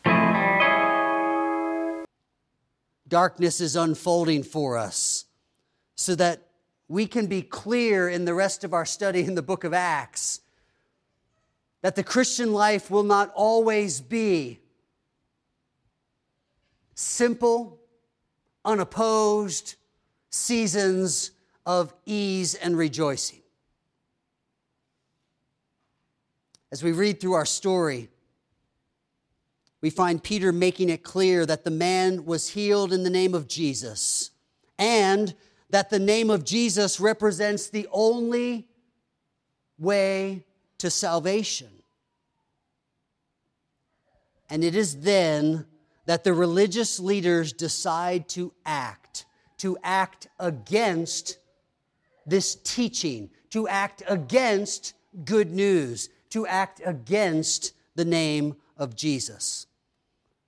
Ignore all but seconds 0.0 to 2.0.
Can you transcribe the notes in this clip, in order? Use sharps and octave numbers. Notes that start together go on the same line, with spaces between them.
F3 A3 C4 E4 G#4 D#5
G3
E4 G#4 C#5 D#5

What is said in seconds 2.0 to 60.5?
Darkness is unfolding for us so that we can be clear in the rest of our study in the book of Acts that the Christian life will not always be simple, unopposed, seasons of ease and rejoicing. As we read through our story, we find Peter making it clear that the man was healed in the name of Jesus and that the name of Jesus represents the only way to salvation. And it is then that the religious leaders decide to act to act against this teaching, to act against good news, to act against the name of Jesus.